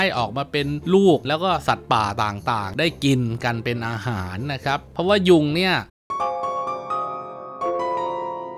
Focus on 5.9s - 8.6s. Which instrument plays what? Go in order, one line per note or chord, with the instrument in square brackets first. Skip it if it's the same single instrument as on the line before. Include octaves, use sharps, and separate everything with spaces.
[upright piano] C#6
[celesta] C5 F5 G#5 [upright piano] D6
[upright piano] C#6
D6
[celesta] C5 F5 G#5 [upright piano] D#6
[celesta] F4 A4 C5 F5 [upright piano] C#6
[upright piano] B5
A#5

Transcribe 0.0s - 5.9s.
ออกมาเป็นลูก แล้วก็สัตว์ป่าต่างๆ ได้กินกันเป็นอาหารนะครับ เพราะว่ายุงเนี่ย